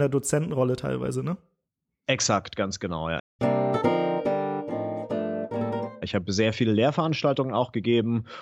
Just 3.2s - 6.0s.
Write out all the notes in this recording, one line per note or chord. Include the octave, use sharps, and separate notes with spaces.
C3 G3 A#3 D4
A4
D3 F3 C4 D#4 A#4
D3 G3 D4
A2 F3 C4 D#4
G2 F3 A3 D4
A2 G3 A#3 A#4
A4
A#4
C5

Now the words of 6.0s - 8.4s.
Ich habe sehr viele Lehrveranstaltungen auch gegeben